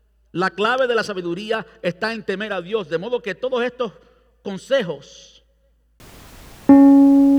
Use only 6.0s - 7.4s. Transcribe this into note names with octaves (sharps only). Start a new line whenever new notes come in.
C#4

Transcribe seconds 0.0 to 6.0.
la clave de la sabiduría está en temer a Dios. De modo que todos estos consejos